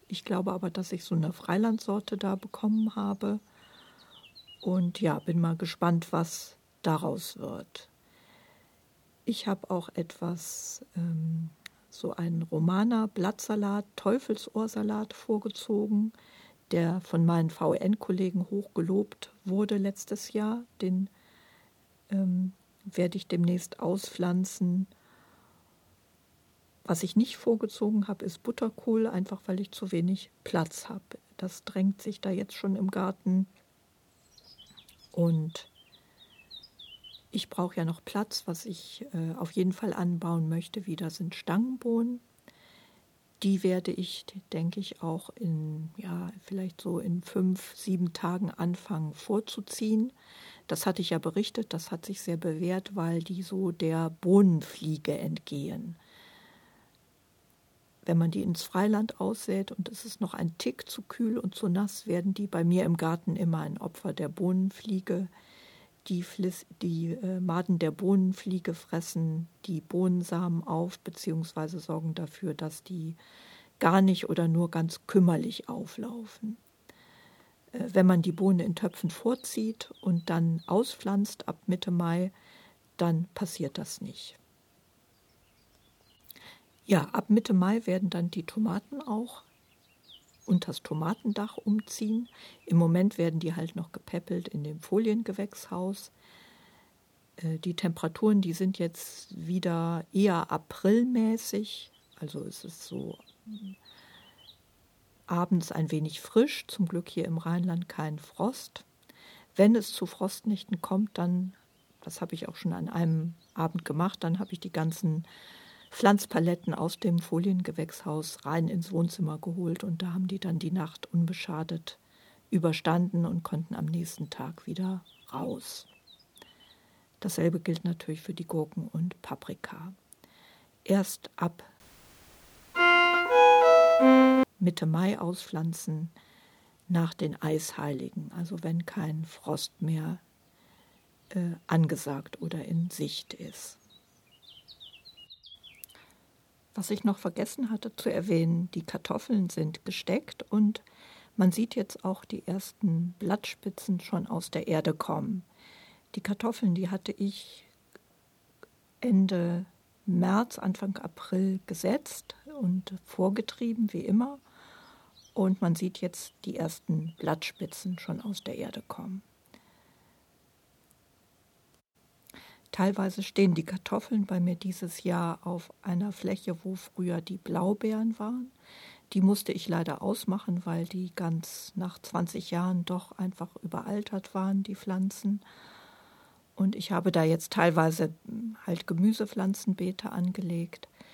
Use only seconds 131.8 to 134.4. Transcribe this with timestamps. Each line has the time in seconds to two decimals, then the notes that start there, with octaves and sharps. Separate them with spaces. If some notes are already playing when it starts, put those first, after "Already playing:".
132.76 F4 F5
133.28 B4 G#5
133.63 E5
134.01 C4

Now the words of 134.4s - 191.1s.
Mitte Mai auspflanzen nach den Eisheiligen, also wenn kein Frost mehr äh, angesagt oder in Sicht ist. Was ich noch vergessen hatte zu erwähnen, die Kartoffeln sind gesteckt und man sieht jetzt auch die ersten Blattspitzen schon aus der Erde kommen. Die Kartoffeln, die hatte ich Ende März, Anfang April gesetzt und vorgetrieben, wie immer. Und man sieht jetzt die ersten Blattspitzen schon aus der Erde kommen. Teilweise stehen die Kartoffeln bei mir dieses Jahr auf einer Fläche, wo früher die Blaubeeren waren. Die musste ich leider ausmachen, weil die ganz nach 20 Jahren doch einfach überaltert waren, die Pflanzen. Und ich habe da jetzt teilweise hm, halt Gemüsepflanzenbeete angelegt,